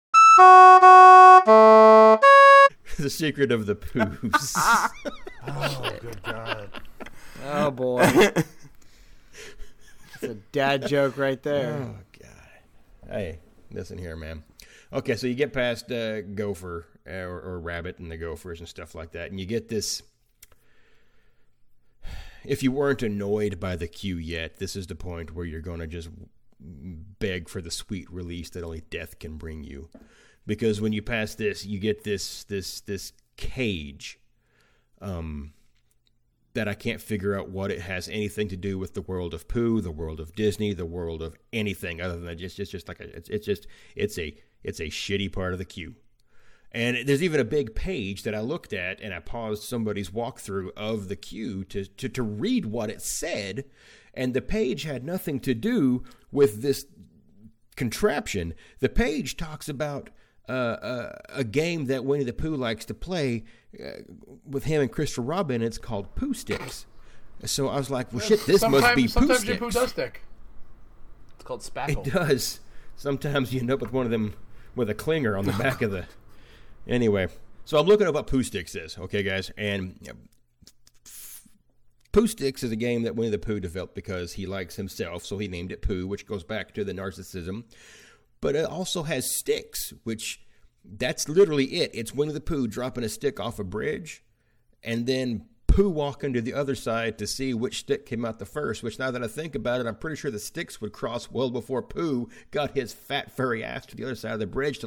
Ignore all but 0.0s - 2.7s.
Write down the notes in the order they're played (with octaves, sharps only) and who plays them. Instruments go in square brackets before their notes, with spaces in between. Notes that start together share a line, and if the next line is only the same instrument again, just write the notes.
[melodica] E6
F#4
F#4
A3
C#5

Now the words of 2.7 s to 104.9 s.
the secret of the poos. oh, good God. Oh boy. It's a dad joke right there. Oh God! Hey, listen here, man. Okay, so you get past uh, Gopher uh, or, or Rabbit and the Gophers and stuff like that, and you get this. If you weren't annoyed by the queue yet, this is the point where you're going to just beg for the sweet release that only death can bring you, because when you pass this, you get this this this cage. Um, that I can't figure out what it has anything to do with the world of Pooh, the world of Disney, the world of anything other than just just just like a, it's it's just it's a it's a shitty part of the queue. And there's even a big page that I looked at and I paused somebody's walkthrough of the queue to, to, to read what it said. And the page had nothing to do with this contraption. The page talks about uh, uh, a game that Winnie the Pooh likes to play uh, with him and Christopher Robin. It's called Pooh Sticks. So I was like, well, shit, this must be Pooh sometimes your Sticks. poo does stick. It's called spackle. It does. Sometimes you end up with one of them with a clinger on the back of the. Anyway, so I'm looking at what Pooh Sticks is, okay, guys, and Pooh Sticks is a game that Winnie the Pooh developed because he likes himself, so he named it Pooh, which goes back to the narcissism. But it also has sticks, which that's literally it. It's Winnie the Pooh dropping a stick off a bridge, and then Pooh walking to the other side to see which stick came out the first. Which, now that I think about it, I'm pretty sure the sticks would cross well before Pooh got his fat furry ass to the other side of the bridge to